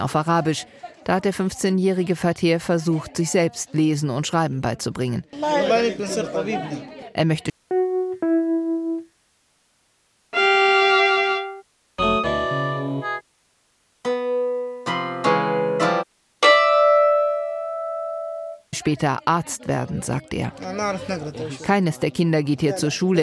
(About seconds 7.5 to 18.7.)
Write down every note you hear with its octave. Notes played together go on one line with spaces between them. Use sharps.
F#4
E4
G4 F5
F1 F#3 A3 D#6
D2 B2 E3 D5
C#3
G#4
B3
C3 F3 B5 C6
C#3 E3 G#3 C#4
F3 G3 E4 F4 D5 E5
D5 E5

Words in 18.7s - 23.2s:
später Arzt werden, sagt er. Keines der Kinder geht hier zur Schule,